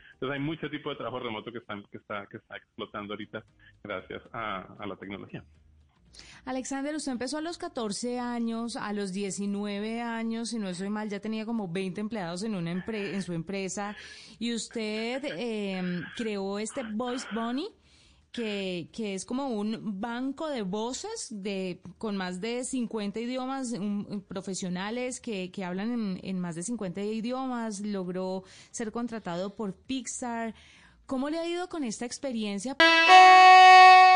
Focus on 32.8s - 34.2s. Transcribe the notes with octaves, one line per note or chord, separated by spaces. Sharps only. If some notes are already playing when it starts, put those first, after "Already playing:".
Already playing: E4
F#4